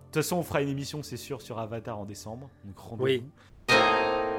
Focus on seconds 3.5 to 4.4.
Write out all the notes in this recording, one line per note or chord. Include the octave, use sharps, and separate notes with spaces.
A2 A#3 C4 D#4 A#4 D#5